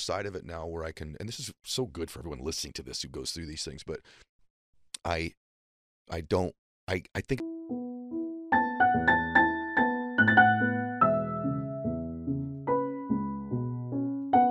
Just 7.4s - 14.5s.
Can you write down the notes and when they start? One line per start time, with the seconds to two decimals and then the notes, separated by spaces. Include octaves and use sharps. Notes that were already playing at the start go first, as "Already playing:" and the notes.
Already playing: E4
7.69 B3
8.11 E4
8.52 B3 A5 A6
8.80 F#5 F#6
8.94 E2
9.08 A5 A6
9.35 E4 A5 A6
9.77 B3 A5 A6
10.18 A2 F#6
10.28 A6
10.37 F#5 F#6
10.60 B3
11.01 E1 E5 E6
11.43 C#3
11.84 E2
12.26 C#3
12.67 C#4 B4 B5
13.09 C#2
13.51 B2
13.92 C#4
14.33 B3 F#5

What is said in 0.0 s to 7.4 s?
side of it now where I can, and this is so good for everyone listening to this who goes through these things. But I, I don't. I, I think